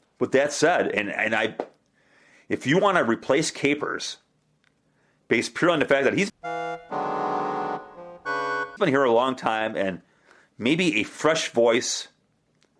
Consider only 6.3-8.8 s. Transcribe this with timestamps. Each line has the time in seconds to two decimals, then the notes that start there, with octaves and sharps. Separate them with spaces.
6.44 E3 F5
6.91 D3 D#3 F#3 G#3 B3 D4
7.96 F3
8.26 C#3 D4 B4 C#6 F#6 G6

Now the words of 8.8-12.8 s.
been here a long time and maybe a fresh voice